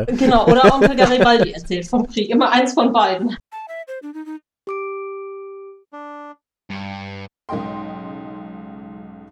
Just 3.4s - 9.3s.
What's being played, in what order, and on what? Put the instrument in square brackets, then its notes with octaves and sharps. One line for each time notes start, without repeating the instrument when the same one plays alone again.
[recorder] A5
E5
C5
D4
D#4
D#4
[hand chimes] G4 D6 D7
[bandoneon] D4
[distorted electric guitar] G2
[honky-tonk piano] B1 G#2 C#3 D#5 G5 C6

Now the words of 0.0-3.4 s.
Genau, oder Onkel Garibaldi erzählt vom Krieg. Immer eins von beiden.